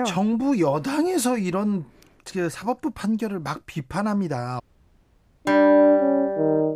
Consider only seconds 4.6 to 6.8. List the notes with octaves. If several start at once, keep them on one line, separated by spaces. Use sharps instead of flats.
G3 D4
C#4
D#3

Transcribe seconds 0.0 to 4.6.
정부 여당에서 이런 그 사법부 판결을 막 비판합니다.